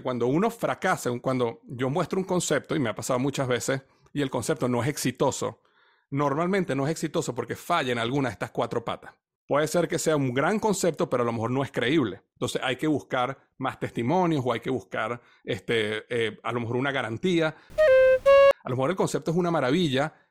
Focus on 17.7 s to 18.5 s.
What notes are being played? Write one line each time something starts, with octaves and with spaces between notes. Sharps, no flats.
D#5
C5
C#5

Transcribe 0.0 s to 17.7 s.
Cuando uno fracasa, cuando yo muestro un concepto, y me ha pasado muchas veces, y el concepto no es exitoso, normalmente no es exitoso porque falla en alguna de estas cuatro patas. Puede ser que sea un gran concepto, pero a lo mejor no es creíble. Entonces hay que buscar más testimonios o hay que buscar este, eh, a lo mejor una garantía.